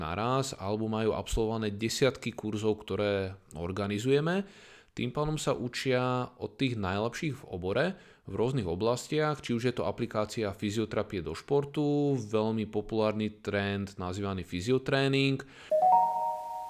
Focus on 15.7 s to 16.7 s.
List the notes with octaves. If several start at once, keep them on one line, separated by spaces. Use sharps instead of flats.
D#5
F#5
A#5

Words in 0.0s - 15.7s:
naraz alebo majú absolvované desiatky kurzov, ktoré organizujeme. Tým pádom sa učia od tých najlepších v obore, v rôznych oblastiach, či už je to aplikácia fyzioterapie do športu, veľmi populárny trend nazývaný fyziotréning,